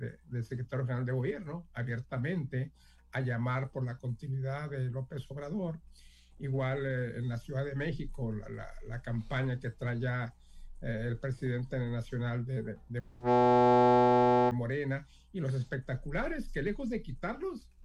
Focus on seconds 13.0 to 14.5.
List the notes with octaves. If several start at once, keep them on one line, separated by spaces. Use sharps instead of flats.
B2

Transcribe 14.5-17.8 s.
Morena, y los espectaculares, que lejos de quitarlos,